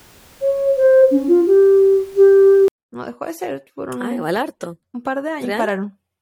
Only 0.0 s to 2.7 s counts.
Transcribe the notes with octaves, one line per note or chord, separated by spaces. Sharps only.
C#5
C5
C#4
F4
G4
G4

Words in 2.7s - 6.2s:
No dejó de ser, fueron ah, igual harto. un par de años pararon.